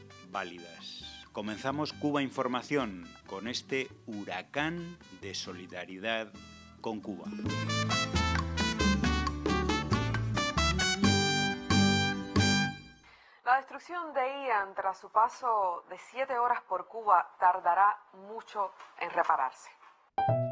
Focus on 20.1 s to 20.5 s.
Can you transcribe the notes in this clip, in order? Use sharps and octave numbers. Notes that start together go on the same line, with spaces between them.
G5
B2 E5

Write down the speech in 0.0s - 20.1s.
válidas. Comenzamos Cuba Información con este huracán de solidaridad con Cuba. La destrucción de Ian tras su paso de siete horas por Cuba tardará mucho en repararse.